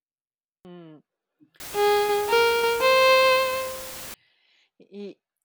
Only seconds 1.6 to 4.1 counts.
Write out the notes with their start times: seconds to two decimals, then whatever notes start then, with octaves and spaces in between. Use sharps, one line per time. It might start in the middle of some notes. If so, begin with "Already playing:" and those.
1.76 G#4
2.29 A#4
2.81 C5